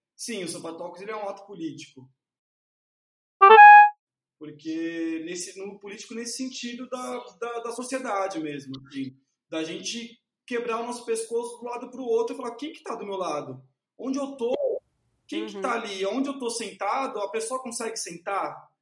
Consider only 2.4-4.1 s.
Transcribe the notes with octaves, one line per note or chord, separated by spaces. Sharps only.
G4
A4
G#5